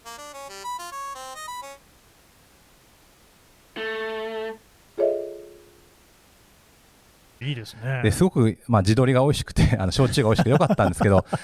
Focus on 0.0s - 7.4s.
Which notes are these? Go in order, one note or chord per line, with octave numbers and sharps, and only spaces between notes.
A#3
D4
C#4
G3
B5
F4
C#5
C4
D#5
B5
C#4
A3
F4 G#4 A4 C#5 D#5 E5